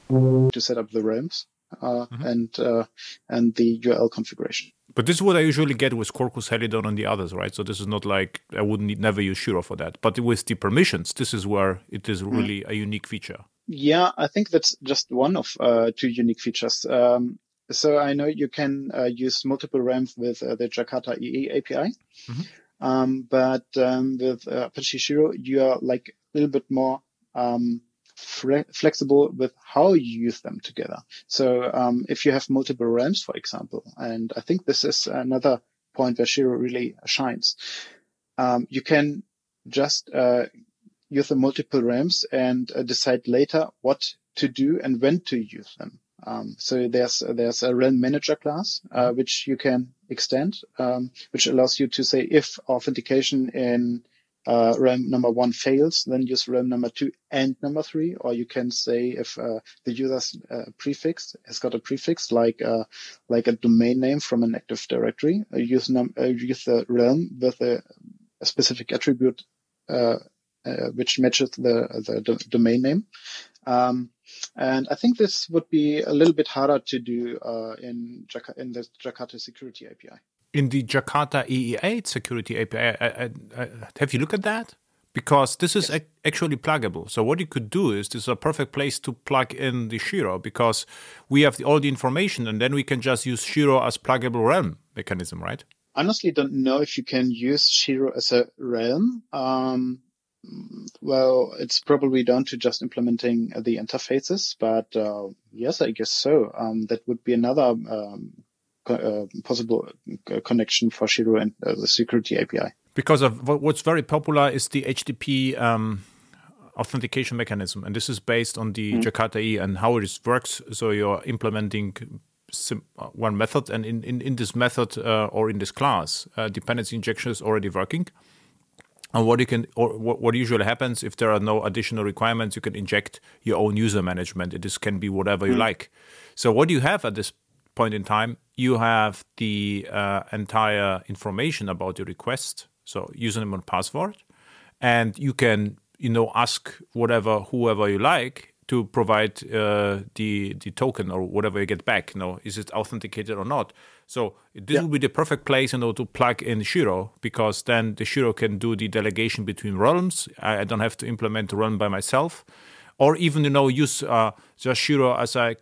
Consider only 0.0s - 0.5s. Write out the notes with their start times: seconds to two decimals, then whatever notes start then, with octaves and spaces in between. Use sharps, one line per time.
0.11 C3